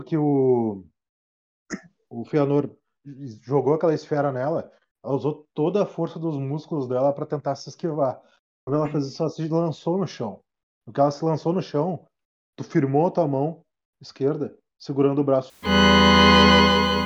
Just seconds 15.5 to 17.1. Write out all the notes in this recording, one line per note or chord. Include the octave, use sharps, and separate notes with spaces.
E2 G3 G#4 B4 C6 F#6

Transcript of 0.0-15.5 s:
que o. O Feanor jogou aquela esfera nela, ela usou toda a força dos músculos dela pra tentar se esquivar. Quando ela fez isso, ela se lançou no chão. No que ela se lançou no chão, tu firmou a tua mão esquerda, segurando o braço